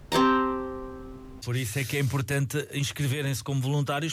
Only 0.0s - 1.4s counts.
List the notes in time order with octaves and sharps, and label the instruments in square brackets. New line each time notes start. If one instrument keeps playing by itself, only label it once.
[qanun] C4 G4 A5 A#5